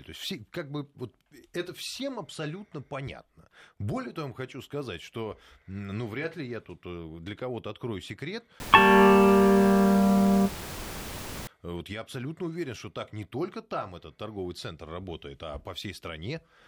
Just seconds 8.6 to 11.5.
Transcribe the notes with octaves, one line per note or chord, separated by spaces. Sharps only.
G3 A#3 G4 A5 C#6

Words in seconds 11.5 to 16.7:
э, вот я абсолютно уверен, что так не только там этот торговый центр работает, а по всей стране.